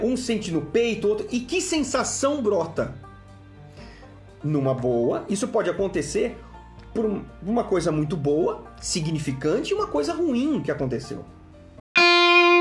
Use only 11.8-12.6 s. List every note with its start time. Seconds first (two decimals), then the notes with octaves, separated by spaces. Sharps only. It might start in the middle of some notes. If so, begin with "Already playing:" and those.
11.97 F4